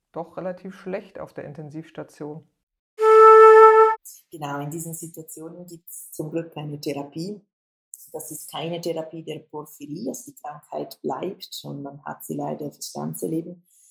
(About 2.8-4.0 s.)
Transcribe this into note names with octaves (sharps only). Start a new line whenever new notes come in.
A4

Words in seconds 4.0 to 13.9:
Genau, in diesen Situationen gibt es zum Glück keine Therapie. Das ist keine Therapie der Porphyrie, also die Krankheit bleibt und man hat sie leider das ganze Leben.